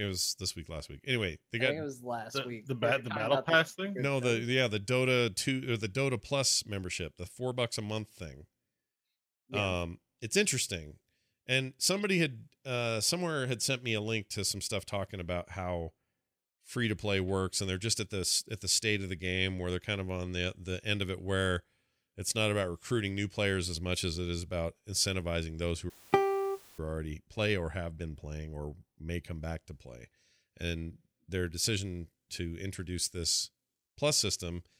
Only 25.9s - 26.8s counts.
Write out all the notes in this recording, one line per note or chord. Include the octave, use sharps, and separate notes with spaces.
G4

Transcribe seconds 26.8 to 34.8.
are already play or have been playing or may come back to play. And their decision to introduce this plus system